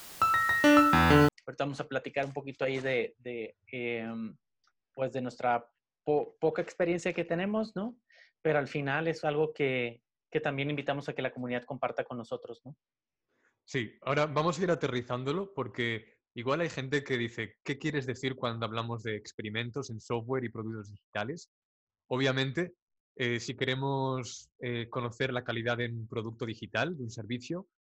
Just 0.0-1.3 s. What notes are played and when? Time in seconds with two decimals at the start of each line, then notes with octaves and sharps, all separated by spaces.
0.22 E6
0.34 A#6
0.49 A#6
0.64 D4
0.77 E6
0.93 E2
1.10 D3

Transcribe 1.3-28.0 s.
vamos a platicar un poquito ahí de, eh, pues de nuestra poca experiencia que tenemos, ¿no? Pero al final es algo que, que también invitamos a que la comunidad comparta con nosotros, ¿no? Sí, ahora vamos a ir aterrizándolo porque igual hay gente que dice, ¿qué quieres decir cuando hablamos de experimentos en software y productos digitales? Obviamente, eh, si queremos eh, conocer la calidad de un producto digital, de un servicio,